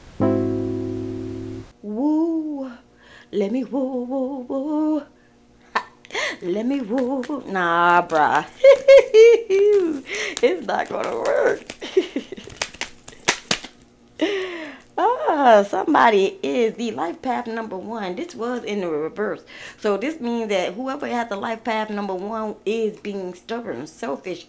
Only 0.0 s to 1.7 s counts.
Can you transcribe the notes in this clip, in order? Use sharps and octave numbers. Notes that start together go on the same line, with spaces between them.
G#2 C4 E4 F#4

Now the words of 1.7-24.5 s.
woo. Let me woo, woo, woo. Let me woo. Nah, bruh. it's not gonna work. ah, somebody is the life path number one. This was in the reverse. So this means that whoever has the life path number one is being stubborn, selfish,